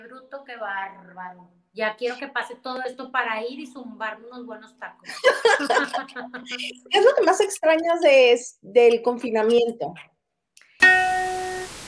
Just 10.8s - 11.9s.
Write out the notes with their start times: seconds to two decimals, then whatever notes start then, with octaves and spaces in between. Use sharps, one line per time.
10.82 F#4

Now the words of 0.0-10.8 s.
bruto, qué bárbaro. Ya quiero que pase todo esto para ir y zumbar unos buenos tacos. ¿Qué es lo que más extrañas de, del confinamiento?